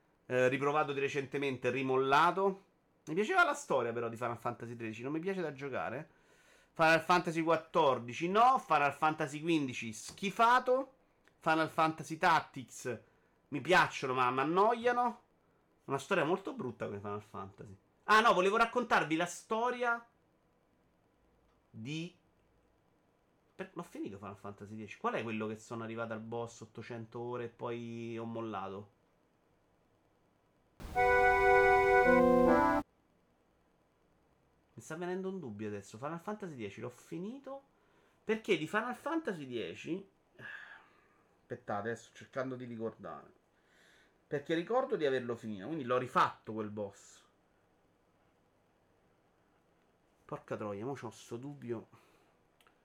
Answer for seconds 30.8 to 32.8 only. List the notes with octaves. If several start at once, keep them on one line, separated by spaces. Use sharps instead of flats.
G4 B4 F#5
F3 B3 C5
C4 D4 E4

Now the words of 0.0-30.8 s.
Eh, riprovato di recentemente, rimollato. Mi piaceva la storia però di Final Fantasy XIII, non mi piace da giocare. Final Fantasy XIV no, Final Fantasy XV schifato. Final Fantasy Tactics mi piacciono, ma mi annoiano. Una storia molto brutta come Final Fantasy. Ah, no, volevo raccontarvi la storia di. Per... L'ho finito Final Fantasy X. Qual è quello che sono arrivato al boss 800 ore e poi ho mollato?